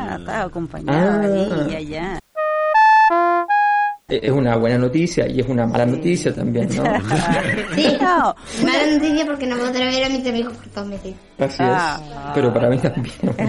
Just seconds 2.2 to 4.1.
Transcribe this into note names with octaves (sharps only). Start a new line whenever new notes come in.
D#5
A5
F4
G#5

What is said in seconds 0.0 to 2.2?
estaba acompañado ahí, ya, ya.